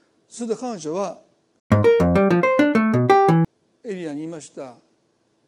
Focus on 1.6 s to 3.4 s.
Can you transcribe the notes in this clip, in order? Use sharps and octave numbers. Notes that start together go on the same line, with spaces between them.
G#2
A#4
F2
G3
F3
C5
D4
A3
B2
G4
E3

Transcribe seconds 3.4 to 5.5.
エリアに言いました。